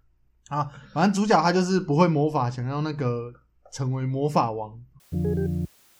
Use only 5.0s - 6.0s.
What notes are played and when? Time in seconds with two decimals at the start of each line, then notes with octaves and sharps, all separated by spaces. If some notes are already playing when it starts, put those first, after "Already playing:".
5.12 F2 D3 F3
5.25 G#4
5.37 G4